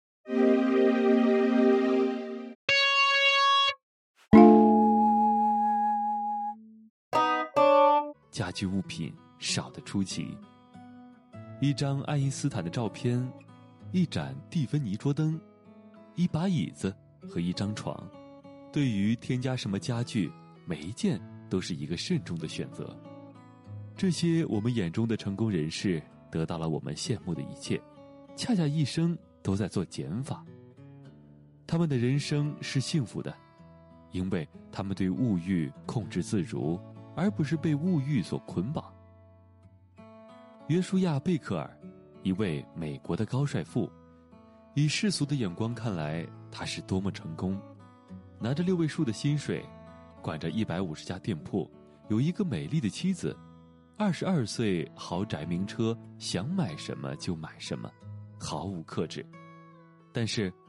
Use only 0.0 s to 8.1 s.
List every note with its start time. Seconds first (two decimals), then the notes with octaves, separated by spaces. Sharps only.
0.24 A#3 C4 G4 D#5
2.69 C#5
4.33 A3 D4 F4 F5 G#5
7.13 B3 D#4
7.56 D4 C#5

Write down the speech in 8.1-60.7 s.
家居物品少得出奇。一张爱因斯坦的照片，一盏蒂芬尼桌灯。一把椅子和一张床，对于添加什么家具，每一件都是一个慎重的选择。这些我们眼中的成功人士得到了我们羡慕的一切，恰恰一生都在做减法。他们的人生是幸福的，因为他们对物欲控制自如，而不是被物欲所捆绑。约书亚·贝克尔，一位美国的高帅富。以世俗的眼光看来，他是多么成功，拿着六位数的薪水，管着一百五十家店铺，有一个美丽的妻子，二十二岁豪宅名车，想买什么就买什么，毫无克制。但是